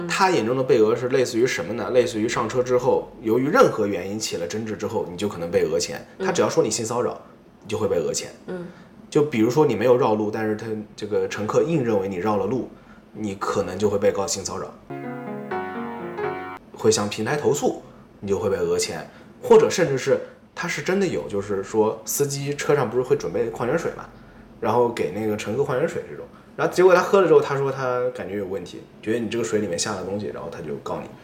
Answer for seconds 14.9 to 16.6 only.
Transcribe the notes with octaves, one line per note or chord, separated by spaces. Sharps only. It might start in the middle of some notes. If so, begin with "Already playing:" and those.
Already playing: C#3 F4
B3
G#3
F#2 F#4
A#3
F3
G#4
F#2 F#4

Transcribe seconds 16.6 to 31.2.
会向平台投诉，你就会被讹钱，或者甚至是他是真的有，就是说司机车上不是会准备矿泉水嘛？然后给那个乘客矿泉水这种，然后结果他喝了之后，他说他感觉有问题，觉得你这个水里面下了东西，然后他就告你。